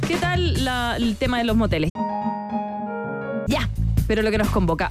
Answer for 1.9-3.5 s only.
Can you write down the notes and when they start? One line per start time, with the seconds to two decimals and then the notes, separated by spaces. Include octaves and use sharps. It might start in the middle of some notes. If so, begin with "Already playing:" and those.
1.95 G#3 A#5
2.09 G#5
2.21 G#3 A#5
2.49 G#3 G#5
2.68 G#5
2.77 G#3
2.86 A#4
3.04 C#3 A#4
3.21 C#5
3.31 G#3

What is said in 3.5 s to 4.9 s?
Ya. Pero lo que nos convoca.